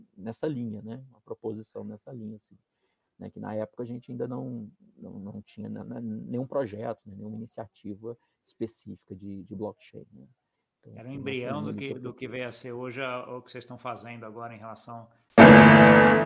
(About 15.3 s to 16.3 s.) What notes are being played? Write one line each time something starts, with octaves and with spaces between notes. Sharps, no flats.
G1 E2 A3 A#3